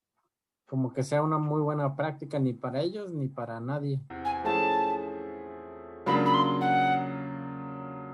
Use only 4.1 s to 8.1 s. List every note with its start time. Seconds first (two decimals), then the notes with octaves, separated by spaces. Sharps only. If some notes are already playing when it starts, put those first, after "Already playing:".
Already playing: E2 C3
4.24 G#5
4.44 F3 A3 C#4 E4 G#4 A5
6.06 C#3 F#3 A#3 D4 F4 B5
6.25 B5
6.33 C6
6.60 F#5